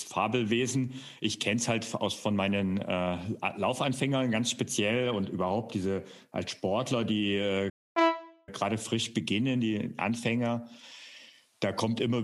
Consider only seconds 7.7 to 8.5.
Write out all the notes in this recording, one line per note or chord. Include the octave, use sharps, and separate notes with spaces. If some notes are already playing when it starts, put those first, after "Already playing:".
E4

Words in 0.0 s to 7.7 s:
Fabelwesen, ich kenne es halt aus von meinen äh, Laufanfängern ganz speziell und überhaupt diese als Sportler, die äh,